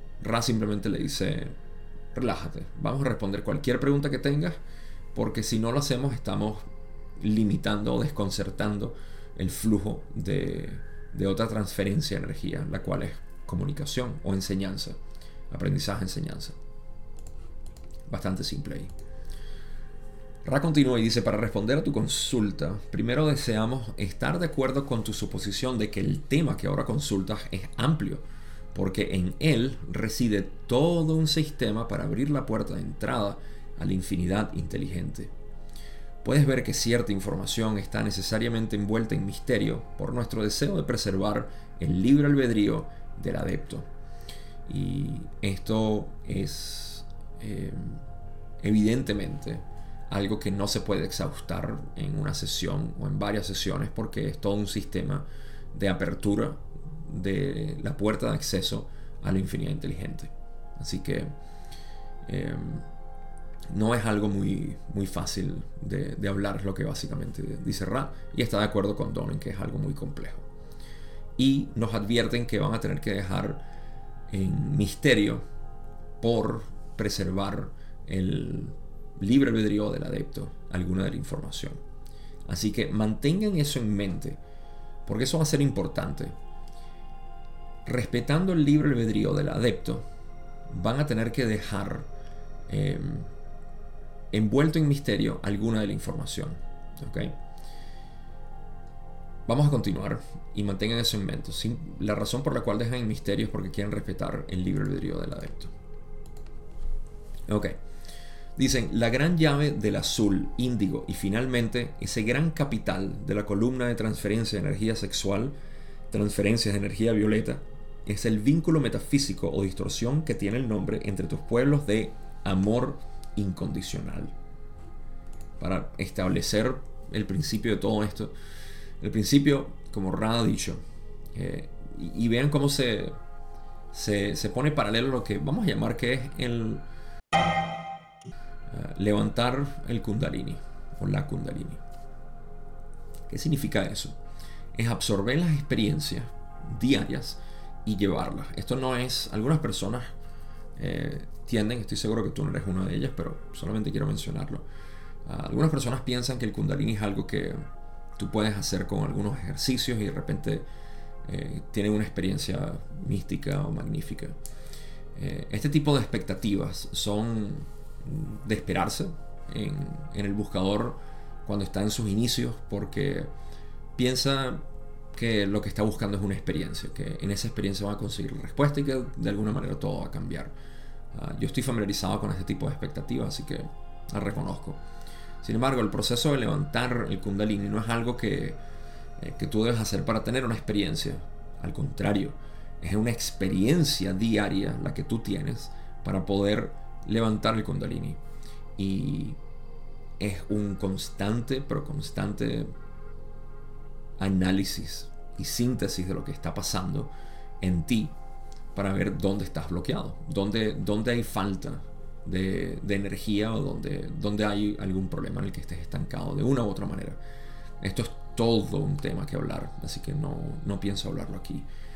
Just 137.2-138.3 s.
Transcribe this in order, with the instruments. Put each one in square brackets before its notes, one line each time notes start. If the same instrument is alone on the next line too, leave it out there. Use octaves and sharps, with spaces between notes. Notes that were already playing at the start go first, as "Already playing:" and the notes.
[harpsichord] D#5 E5 G5 C6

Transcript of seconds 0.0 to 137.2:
Ra simplemente le dice, relájate. Vamos a responder cualquier pregunta que tengas, porque si no lo hacemos estamos limitando o desconcertando el flujo de, otra transferencia de energía, la cual es comunicación o enseñanza, aprendizaje, enseñanza. Bastante simple ahí. Ra continúa y dice, para responder a tu consulta, primero deseamos estar de acuerdo con tu suposición de que el tema que ahora consultas es amplio porque en él reside todo un sistema para abrir la puerta de entrada a la infinidad inteligente. Puedes ver que cierta información está necesariamente envuelta en misterio por nuestro deseo de preservar el libre albedrío del adepto. Y esto es eh, evidentemente algo que no se puede exhaustar en una sesión o en varias sesiones porque es todo un sistema de apertura de la puerta de acceso a la infinidad inteligente. Así que em, no es algo muy, muy fácil de, hablar, es lo que básicamente dice Ra, y está de acuerdo con Don en que es algo muy complejo. Y nos advierten que van a tener que dejar en misterio por preservar el, libre albedrío del adepto alguna de la información. Así que mantengan eso en mente, porque eso va a ser importante. Respetando el libre albedrío del adepto, van a tener que dejar em, envuelto en misterio alguna de la información. Vamos a continuar y mantengan eso en mente. la razón por la cual dejan en misterio es porque quieren respetar el libre albedrío del adepto. Ok. Dicen, la gran llave del azul, índigo y finalmente ese gran capital de la columna de transferencia de energía sexual, transferencias de energía violeta, es el vínculo metafísico o distorsión que tiene el nombre entre tus pueblos de amor incondicional. Para establecer el principio de todo esto, el principio, como Rada ha dicho, eh, y, vean cómo se, se, se, pone paralelo a lo que vamos a llamar que es el